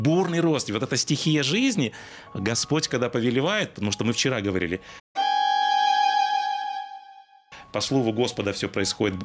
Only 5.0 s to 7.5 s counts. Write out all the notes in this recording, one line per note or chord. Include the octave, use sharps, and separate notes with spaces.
G5 G#5